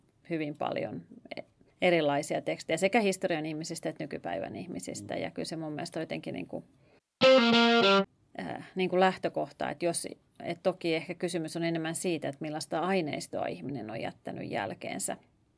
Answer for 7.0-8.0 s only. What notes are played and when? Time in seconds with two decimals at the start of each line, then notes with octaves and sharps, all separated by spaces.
7.23 C4
7.38 A#3
7.53 A#3
7.83 G3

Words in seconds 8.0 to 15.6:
äh, niin kuin lähtökohta, että jos, että toki ehkä kysymys on enemmän siitä, että millaista aineistoa ihminen on jättänyt jälkeensä.